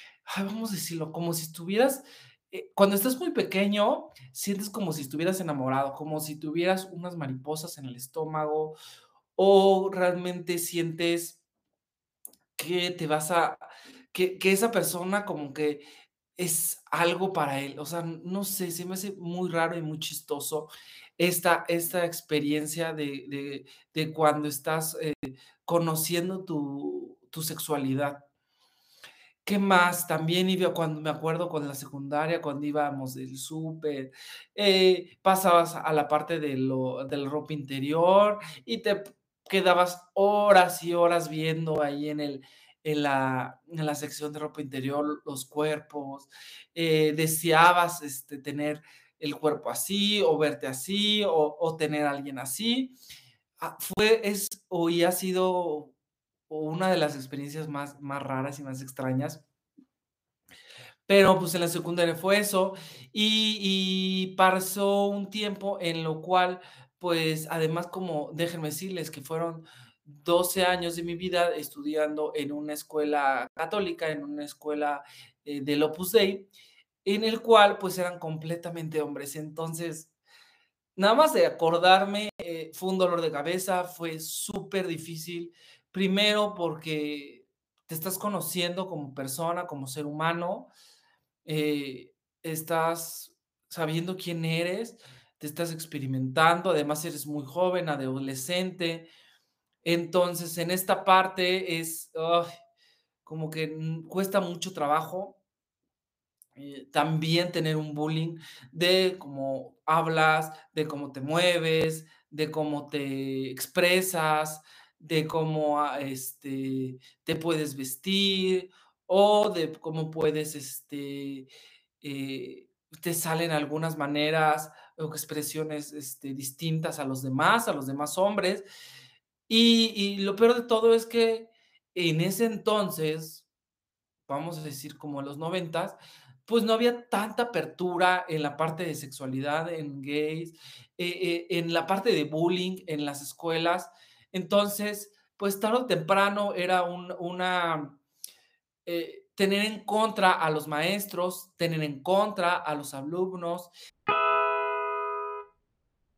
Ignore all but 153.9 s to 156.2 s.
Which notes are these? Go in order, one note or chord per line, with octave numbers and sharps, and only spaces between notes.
G#4 B4 E5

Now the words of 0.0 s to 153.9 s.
vamos a decirlo, como si estuvieras, eh, cuando estás muy pequeño, sientes como si estuvieras enamorado, como si tuvieras unas mariposas en el estómago o realmente sientes que te vas a, que, que esa persona como que es algo para él. O sea, no sé, se me hace muy raro y muy chistoso esta, esta experiencia de, de, cuando estás eh, conociendo tu, tu sexualidad. ¿Qué más? También iba cuando me acuerdo con la secundaria, cuando íbamos del súper, eh, pasabas a la parte de lo, del ropa interior y te quedabas horas y horas viendo ahí en, el, en, la, en la sección de ropa interior los cuerpos, eh, deseabas este, tener el cuerpo así o verte así o, tener a alguien así. Ah, fue, es, hoy ha sido una de las experiencias más, más raras y más extrañas. Pero pues en la secundaria fue eso y, y pasó un tiempo en lo cual, pues además como déjenme decirles que fueron 12 años de mi vida estudiando en una escuela católica, en una escuela eh, del Opus Dei, en el cual pues eran completamente hombres. Entonces, nada más de acordarme, eh, fue un dolor de cabeza, fue súper difícil, Primero porque te estás conociendo como persona, como ser humano, eh, estás sabiendo quién eres, te estás experimentando, además eres muy joven, adolescente. Entonces, en esta parte es, como que cuesta mucho trabajo eh, también tener un bullying de cómo hablas, de cómo te mueves, de cómo te expresas, de cómo ah, este, te puedes vestir o de cómo puedes, este, eh, te salen algunas maneras o expresiones este, distintas a los demás, a los demás hombres. Y, lo peor de todo es que en ese entonces, vamos a decir como en los noventas, pues no había tanta apertura en la parte de sexualidad, en gays, eh, eh, en la parte de bullying en las escuelas. Entonces, pues tarde o temprano era un, una, eh, tener en contra a los maestros, tener en contra a los alumnos.